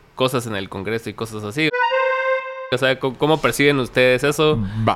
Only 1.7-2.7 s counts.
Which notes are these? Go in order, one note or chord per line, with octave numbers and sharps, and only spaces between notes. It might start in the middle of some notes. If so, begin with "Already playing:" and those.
B4
A#5
C5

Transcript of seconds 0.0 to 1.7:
cosas en el Congreso y cosas así.